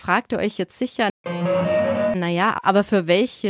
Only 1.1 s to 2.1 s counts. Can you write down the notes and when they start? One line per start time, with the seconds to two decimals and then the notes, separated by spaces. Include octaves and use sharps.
1.26 F3 C5
1.45 C#5
1.52 G2
1.65 D#5
1.78 A#3
1.84 C#5
1.95 D#5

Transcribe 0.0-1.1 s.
fragt ihr euch jetzt sicher,